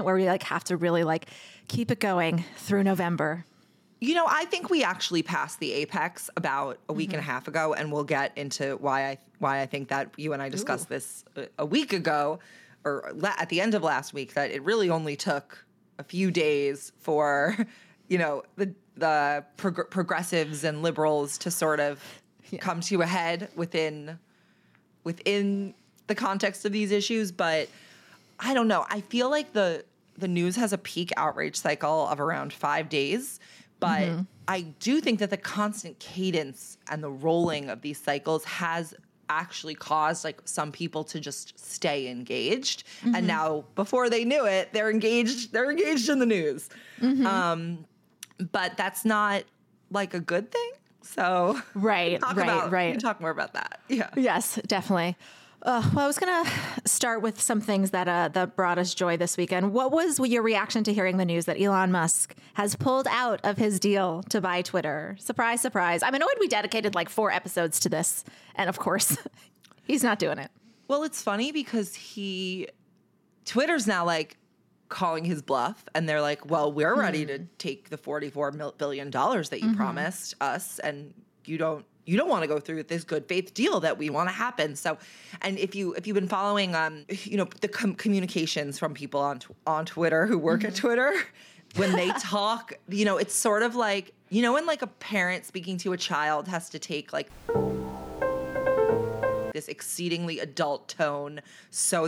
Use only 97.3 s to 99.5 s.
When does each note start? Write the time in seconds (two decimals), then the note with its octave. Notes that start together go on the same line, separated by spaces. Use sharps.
97.49 A#4
97.54 C2 C3 D#3 G3 A4
98.22 C5
98.55 C5
98.66 C5
98.77 A4
98.89 A2 A3 A#4
99.23 C5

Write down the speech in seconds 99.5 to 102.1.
this exceedingly adult tone so